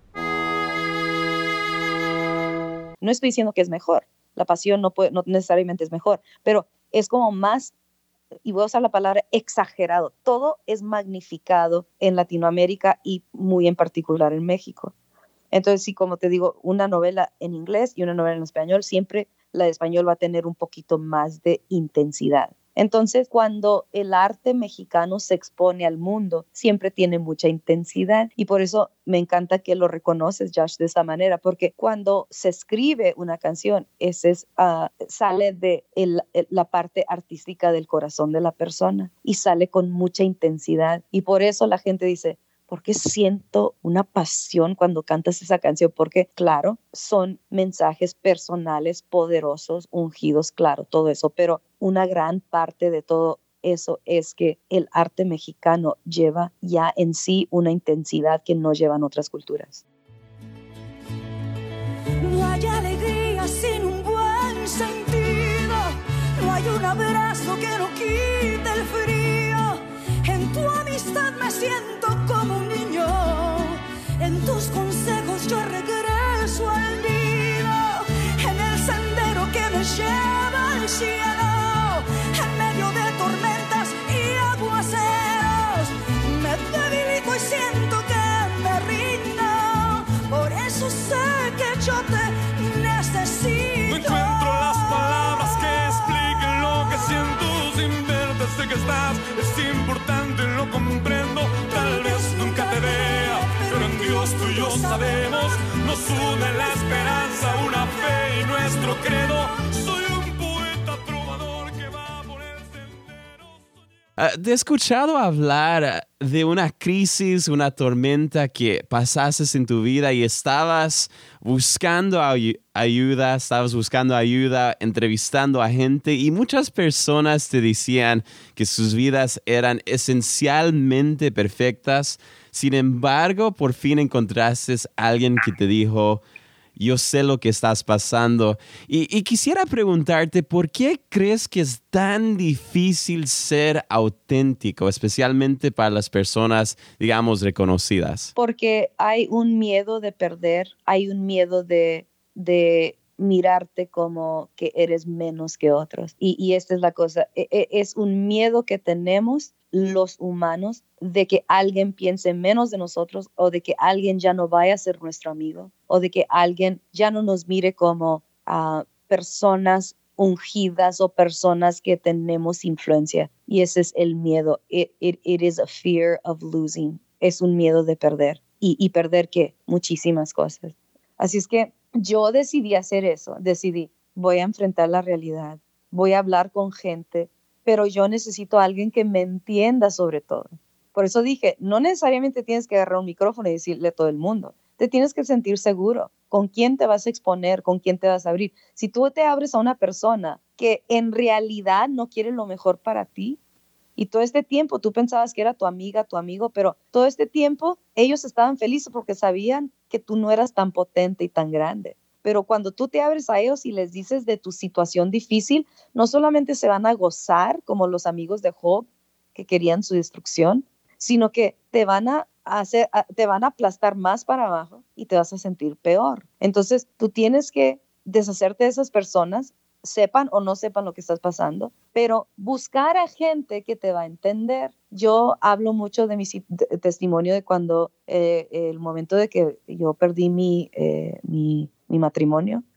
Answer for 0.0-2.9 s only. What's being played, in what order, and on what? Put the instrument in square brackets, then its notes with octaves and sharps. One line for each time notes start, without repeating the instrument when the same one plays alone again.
[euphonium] E2 [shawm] G#4
[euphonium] E3
E3